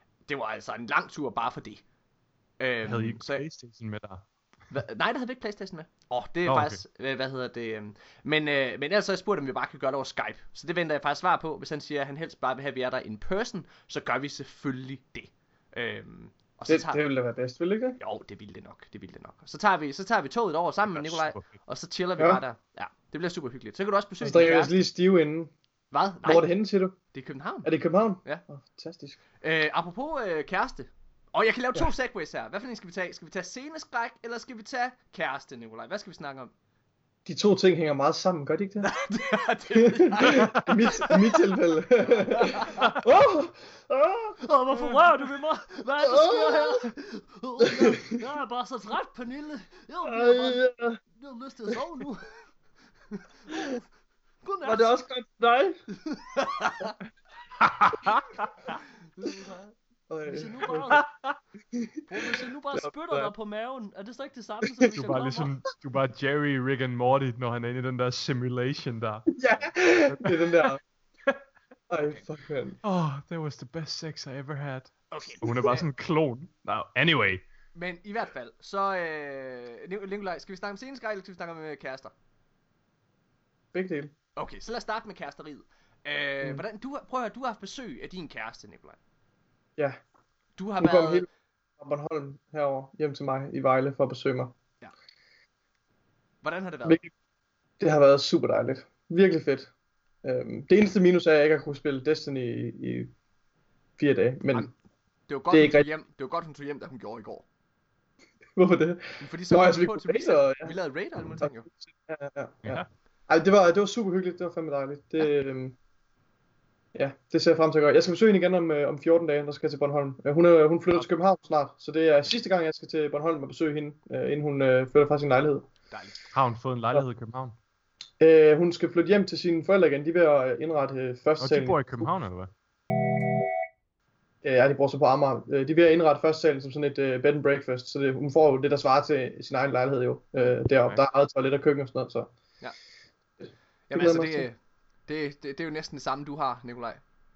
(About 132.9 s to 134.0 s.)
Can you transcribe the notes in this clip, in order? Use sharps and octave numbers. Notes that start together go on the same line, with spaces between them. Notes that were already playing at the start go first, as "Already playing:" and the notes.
Already playing: C3 E3 G#3 E5 F#5
E5 F#5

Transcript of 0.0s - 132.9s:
Det var altså en lang tur bare for det. Øhm, Havde I ikke så, Playstation med dig? Hva? Nej, der havde vi ikke Playstation med. Åh, oh, det er okay. okay. faktisk, øh, hvad hedder det, øhm, men, øh, men ellers så har jeg spurgt, om vi bare kan gøre det over Skype. Så det venter jeg faktisk svar på. Hvis han siger, at han helst bare vil have, at vi er der in person, så gør vi selvfølgelig det. Øhm, og så Det, tager... det ville da være bedst, ville det ikke det? Jo, det ville det nok, det ville det nok. Så tager vi, så tager vi toget over sammen med Nikolaj, og så chiller vi Ja. bare der. Ja, det bliver super hyggeligt. Så kan du også besøge Og så drikker jeg kæreste. lige stive inden. Hvad? Nej, Hvor er det henne, siger du? det er København. Er det København? Ja. Oh, fantastisk. Øh, apropos øh, kæreste. Og jeg kan lave to Ja. segways her. Hvad for en skal vi tage? Skal vi tage sceneskræk, eller skal vi tage kæreste, Nikolaj? Hvad skal vi snakke om? De to ting hænger meget sammen, gør de ikke det? det, det ved jeg. I mit, tilfælde. oh, oh. Åh, hvorfor rører du ved mig? Hvad er det, der sker her? Åh, jeg, jeg er bare så træt, Pernille. Jeg har bare jeg har lyst til at sove nu. Godnat. var det også godt for dig? Hvis jeg nu bare, Bro, hvis jeg nu bare spytter dig på maven, er det så ikke det samme, som hvis Du jeg er bare ligesom, du er bare Jerry, Rick and Morty, når han er inde i den der simulation der. Ja, det er den der. Ej, fuck man. Oh, that was the best sex I ever had. Okay. Og hun er bare sådan en klon. No, anyway. Men i hvert fald, så øh, Nikolaj, skal vi snakke om sceneskræk, eller skal vi snakke om øh, kærester? Begge dele. Okay, så lad os starte med kæresteriet. Øh, Mm. hvordan, du, prøv at høre, du har haft besøg af din kæreste, Nikolaj. Ja, Du har hun kom været... helt fra Bornholm herover hjem til mig i Vejle for at besøge mig. Hvordan har det været? Det har været super dejligt. Virkelig fedt. Øhm, det eneste minus er, at jeg ikke har kunne spille Destiny i, i fire dage. Men. Det var godt, Det er hun ikke hjem. Det var godt, hun tog hjem, da hun gjorde i går. hvorfor det? Fordi så Nå, altså, vi vi på til raid, research. og- ja. Vi lavede raid og alle mulige ting jo. Ja, ja, ja. Ja. Ej, det var, det var super hyggeligt. Det var fandme dejligt. Det, øhm, ja, det ser jeg frem til at gøre. Jeg skal besøge hende igen om, øh, om 14 dage, der skal jeg til Bornholm. Øh, Hun, er, hun flytter til København snart, så det er sidste gang, jeg skal til Bornholm og besøge hende, øh, inden hun øh, flytter fra sin lejlighed. Dejligt. Har hun fået en lejlighed i København? Øh, hun skal flytte hjem til sine forældre igen. De er ved at indrette øh, første Og de bor i København, eller hvad?